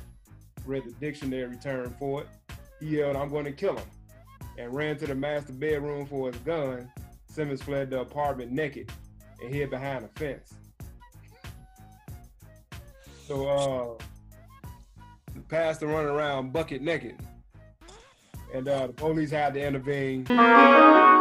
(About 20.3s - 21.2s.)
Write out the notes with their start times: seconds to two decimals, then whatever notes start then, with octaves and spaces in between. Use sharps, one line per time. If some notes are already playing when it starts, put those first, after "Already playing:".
Already playing: B3
20.38 A#3
20.56 C#4 G#4
20.75 D#4
20.94 F#4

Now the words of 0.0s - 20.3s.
read the dictionary term for it. He yelled, I'm going to kill him, and ran to the master bedroom for his gun. Simmons fled the apartment naked and hid behind a fence. So uh the pastor running around bucket naked. And uh, the police had to intervene.